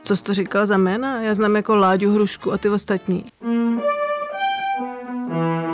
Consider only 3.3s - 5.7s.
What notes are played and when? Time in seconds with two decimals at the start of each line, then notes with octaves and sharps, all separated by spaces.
3.43 A#3
3.81 D5
4.35 G5
4.77 B3
5.30 E3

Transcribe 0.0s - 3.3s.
Co jsi to říkal za jména? Já znám jako Láďu Hrušku a ty ostatní.